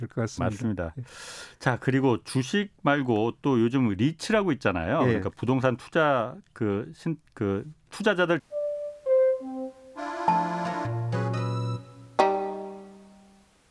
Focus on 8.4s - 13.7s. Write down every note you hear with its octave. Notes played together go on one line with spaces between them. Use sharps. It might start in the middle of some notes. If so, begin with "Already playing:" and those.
D5
C5
C4
D4 E4 F4
F3 A3 A5
A#3 A#4 C#5
A#2
F#3 C#4 G#4 B4
B4 D#5 E6
G3 D#4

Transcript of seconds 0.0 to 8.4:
될것 같습니다. 맞습니다. 예. 자 그리고 주식 말고 또 요즘 리츠라고 있잖아요. 예. 그러니까 부동산 투자 그신그 투자자들